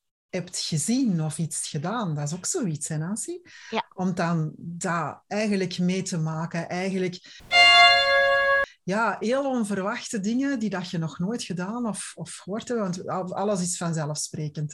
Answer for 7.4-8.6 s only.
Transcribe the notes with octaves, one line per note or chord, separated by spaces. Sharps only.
C#5 F5